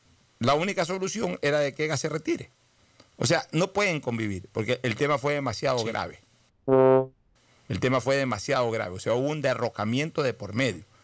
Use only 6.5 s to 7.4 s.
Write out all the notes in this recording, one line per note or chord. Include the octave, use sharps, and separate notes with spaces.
C3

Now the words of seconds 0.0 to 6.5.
la única solución era de que EGAS se retire. O sea, no pueden convivir, porque el tema fue demasiado grave.